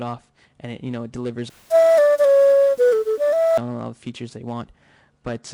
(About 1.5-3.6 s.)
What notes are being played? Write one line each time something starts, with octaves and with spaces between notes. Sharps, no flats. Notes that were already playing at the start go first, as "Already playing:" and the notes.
E5
D5
D5
C#5
B4
A4
A4
D5
E5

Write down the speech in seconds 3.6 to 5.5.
on all the features they want. But